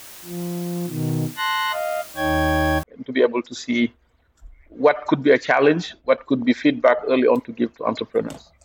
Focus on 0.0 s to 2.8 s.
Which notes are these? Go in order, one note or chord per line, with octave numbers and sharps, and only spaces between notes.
F3
B2 D#3
A5 C6 F#6 A#6
D#5 F5
D#2 D#4 C#5 G5 G#6